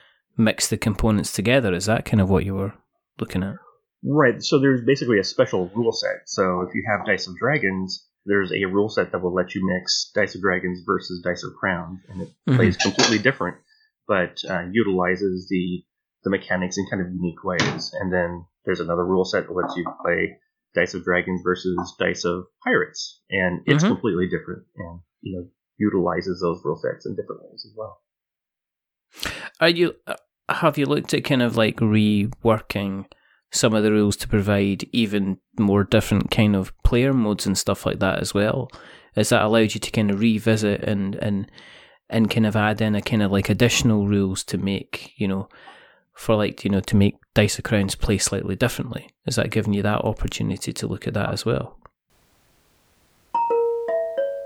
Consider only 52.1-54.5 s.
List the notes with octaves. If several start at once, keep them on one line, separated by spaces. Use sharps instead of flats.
A#5
A#4
E5
C#5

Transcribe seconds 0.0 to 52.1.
mix the components together? Is that kind of what you were looking at? Right. So there's basically a special rule set. So if you have Dice of Dragons, there's a rule set that will let you mix Dice of Dragons versus Dice of Crowns, and it mm-hmm. plays completely different, but uh, utilizes the the mechanics in kind of unique ways. And then there's another rule set that lets you play Dice of Dragons versus Dice of Pirates, and it's mm-hmm. completely different, and you know utilizes those rule sets in different ways as well. Are you uh, have you looked at kind of like reworking? some of the rules to provide even more different kind of player modes and stuff like that as well. Is that allowed you to kind of revisit and and and kind of add in a kind of like additional rules to make you know for like you know to make Dice of Crowns play slightly differently? Is that giving you that opportunity to look at that as well?